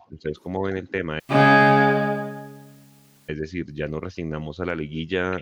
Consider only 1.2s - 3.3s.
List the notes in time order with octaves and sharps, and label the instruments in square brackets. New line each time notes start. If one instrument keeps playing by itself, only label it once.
[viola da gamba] C#3 [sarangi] G#3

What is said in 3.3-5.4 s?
Es decir, ya nos resignamos a la liguilla.